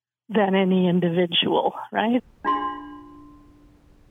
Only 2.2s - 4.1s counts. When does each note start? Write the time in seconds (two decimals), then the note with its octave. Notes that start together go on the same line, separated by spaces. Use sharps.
2.44 D4 F4 C6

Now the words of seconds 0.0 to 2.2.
than any individual, right?